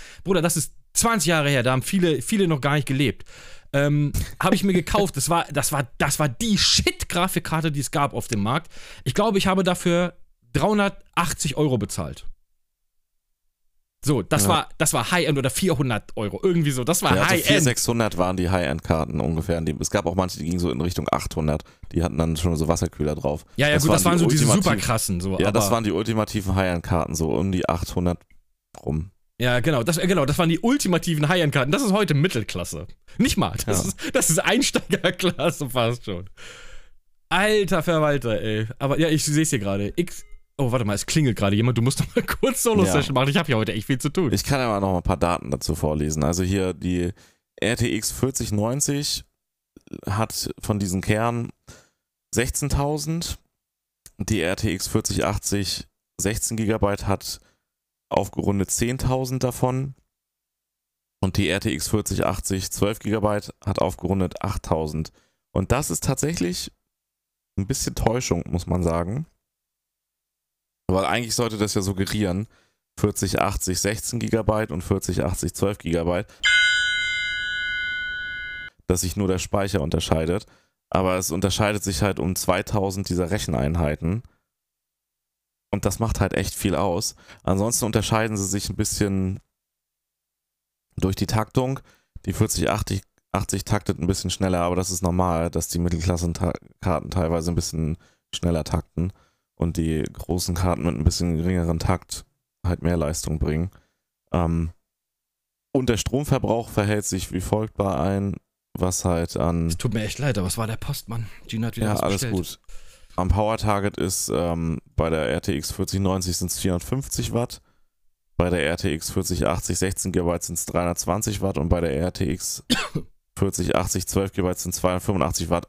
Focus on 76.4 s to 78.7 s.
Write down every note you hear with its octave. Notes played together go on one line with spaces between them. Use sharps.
F#6 G#6 C7 F#7 G7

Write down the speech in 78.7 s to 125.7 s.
dass sich nur der Speicher unterscheidet. Aber es unterscheidet sich halt um 2000 dieser Recheneinheiten. Und das macht halt echt viel aus. Ansonsten unterscheiden sie sich ein bisschen durch die Taktung. Die 4080 80 taktet ein bisschen schneller, aber das ist normal, dass die Mittelklassenkarten teilweise ein bisschen schneller takten und die großen Karten mit ein bisschen geringeren Takt halt mehr Leistung bringen. Ähm, und der Stromverbrauch verhält sich wie folgt bei ein, was halt an Es tut mir echt leid, aber es war der Postmann. Gina hat wieder ja, was alles bestellt. gut. Am Power Target ist ähm, bei der RTX 4090 sind es 450 Watt, bei der RTX 4080 16 GB sind es 320 Watt und bei der RTX 4080 12 GB sind 285 Watt.